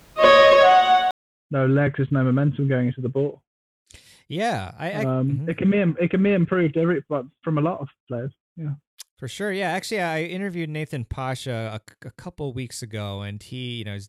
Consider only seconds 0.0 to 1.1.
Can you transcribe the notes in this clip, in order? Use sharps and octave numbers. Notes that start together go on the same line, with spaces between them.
C#5 D#5
F#5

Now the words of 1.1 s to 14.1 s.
no legs, there's no momentum going into the ball. Yeah. I, I Um, mhm. It can be, it can be improved every, but from a lot of players. Yeah. For sure, yeah. Actually, I interviewed Nathan Pasha a, a couple weeks ago, and he, you know, is